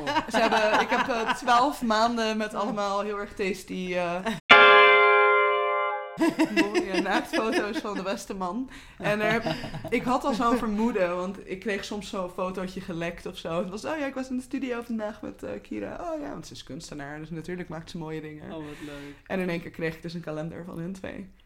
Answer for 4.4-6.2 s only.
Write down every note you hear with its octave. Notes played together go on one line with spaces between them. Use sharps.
G#4 C5 D5 F5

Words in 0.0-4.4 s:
Ze hebben, ik heb eh, twaalf maanden met allemaal heel erg tasty